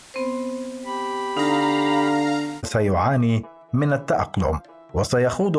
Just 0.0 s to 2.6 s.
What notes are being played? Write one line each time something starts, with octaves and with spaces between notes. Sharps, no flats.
B3 C4 C5
G4 B5
D3 D#4 F5 A#5